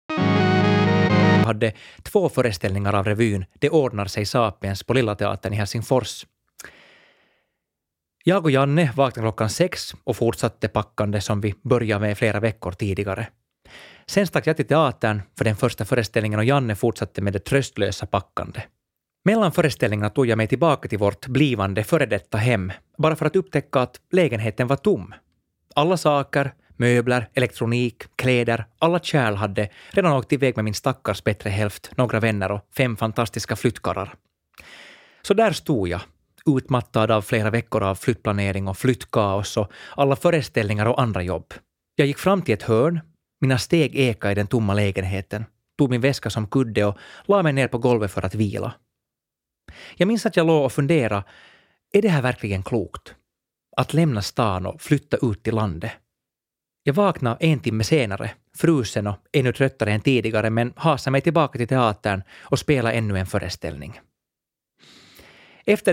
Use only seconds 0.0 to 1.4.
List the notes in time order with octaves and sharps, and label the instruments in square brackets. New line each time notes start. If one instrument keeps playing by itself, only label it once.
[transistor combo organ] D#4
G#2 D#3 F#3 C#4
G#4
F#4
G#4
A#4
G#2 D#3 F#3 C5
A#4